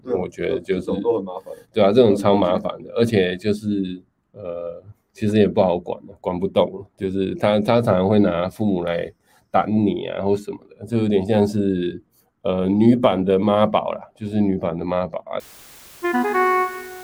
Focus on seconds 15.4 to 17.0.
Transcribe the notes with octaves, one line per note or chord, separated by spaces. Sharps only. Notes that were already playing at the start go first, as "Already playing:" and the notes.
F4
B3
G#4
F#4